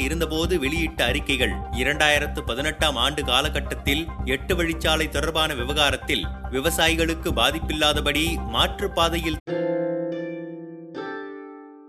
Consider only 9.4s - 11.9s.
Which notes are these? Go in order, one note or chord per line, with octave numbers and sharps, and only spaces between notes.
E3 F3 D4 F5
D5
D4 G4 A4